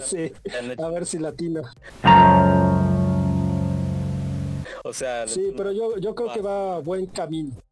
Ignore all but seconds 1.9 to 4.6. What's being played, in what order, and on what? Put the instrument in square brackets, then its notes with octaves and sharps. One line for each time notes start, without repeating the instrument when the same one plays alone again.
[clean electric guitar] C#2 F#2 F3 A3 A#5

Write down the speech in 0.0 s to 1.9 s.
sí, a ver si latina.